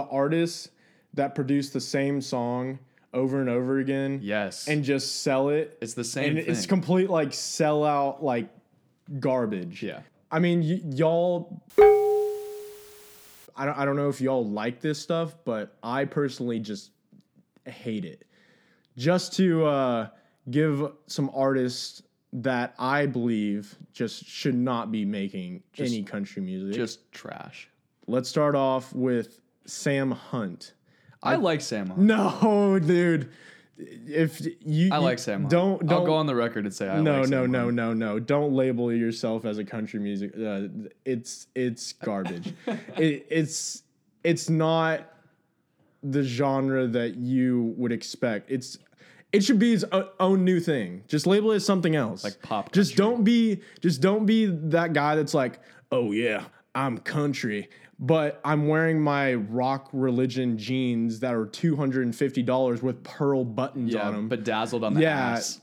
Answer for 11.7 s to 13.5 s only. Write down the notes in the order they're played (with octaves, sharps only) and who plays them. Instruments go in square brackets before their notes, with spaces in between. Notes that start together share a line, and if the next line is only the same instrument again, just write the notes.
[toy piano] G#4 G5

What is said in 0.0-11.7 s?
artists that produce the same song over and over again Yes. and just sell it. it's the same and thing. it's complete like sellout like garbage. yeah. I mean, y- y'all,